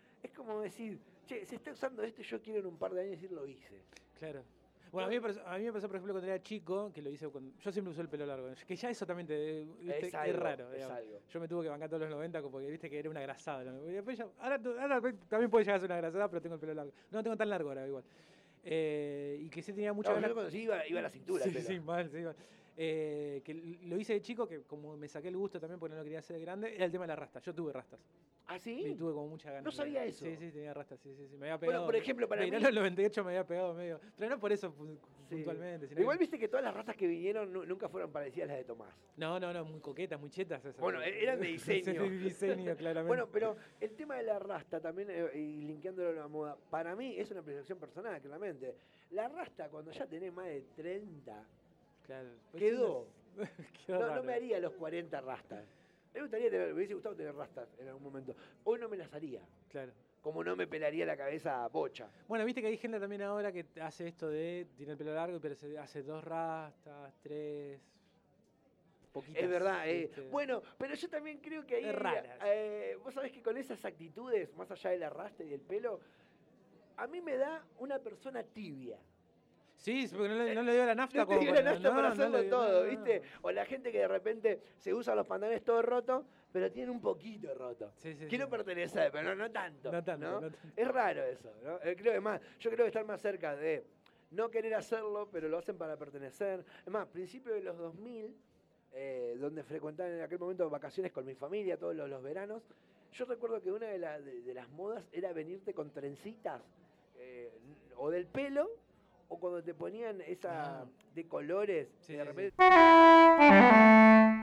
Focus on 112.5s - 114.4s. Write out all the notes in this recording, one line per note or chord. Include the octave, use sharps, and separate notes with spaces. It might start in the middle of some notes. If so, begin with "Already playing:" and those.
F#4
F#4
E4
D4
G3
B3
A3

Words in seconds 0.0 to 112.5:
es como decir, che, se está usando esto y yo quiero en un par de años decir lo hice. Claro. Bueno, a mí, me pasó, a mí me pasó, por ejemplo, cuando era chico, que lo hice cuando. Yo siempre usé el pelo largo. Que ya eso también te. viste, Es es, algo, raro. es algo. Yo me tuve que bancar todos los 90 porque viste que era una grasada. ¿no? Y ya- ahora, también puede llegar a ser una grasada, pero tengo el pelo largo. No lo tengo tan largo ahora, igual. Eh, y que sí tenía mucha No, yo conocí, iba, iba a la cintura. el Sí, pelo. sí, mal, sí, mal. Eh, que lo hice de chico, que como me saqué el gusto también porque no lo quería hacer de grande, era el tema de la rasta. Yo tuve rastas. ¿Ah, sí? tuve como mucha ganas. No de- sabía eso. Sí, sí, tenía rastas, sí, sí, sí. Me había Bueno, pegado. por ejemplo, para verano mí- del 98 me había pegado medio. Pero no por eso Sí. puntualmente. sino Igual que- viste que todas las razas que vinieron nu- nunca fueron parecidas a las de Tomás. No, no, no, muy coquetas, muy chetas esas. Bueno, e-, eran de diseño. De diseño, claramente. Bueno, pero el tema de la rasta también, eh, y linkeándolo a la moda, para mí es una percepción personal, claramente. La rasta, cuando ya tenés más de 30, Claro. Pues quedó. No, me haría los 40 rastas. Me gustaría tener, me hubiese gustado tener rastas en algún momento. Hoy no me las haría. Claro. Como no me pelaría la cabeza a bocha. Bueno, viste que hay gente también ahora que hace esto de. Tiene el pelo largo, pero se hace dos rastas, tres. Poquitas. Es verdad, eh. Bueno, pero yo también creo que ahí. Eh, Vos sabés que con esas actitudes, más allá de la rasta y del pelo, a mí me da una persona tibia. Sí, porque no le, no le dio la nafta No como dio la para- nafta no, para no hacerlo dio- todo. ¿viste? O la gente que de repente se usa los pantalones todos rotos, pero tienen un poquito roto. Sí, sí, Quiero sí. pertenecer, pero no, tanto. No tanto, tanto. Es raro eso, ¿no? Eh, Creo que más, yo creo que estar más cerca de no querer hacerlo, pero lo hacen para pertenecer. Es más, principio de los 2000, eh, donde frecuentaba en aquel momento vacaciones con mi familia todos los, los veranos, yo recuerdo que una de, la- de- de las modas era venirte con trencitas, eh, o del pelo, o cuando te ponían esa Ah. de colores, Sí, que de repente sí.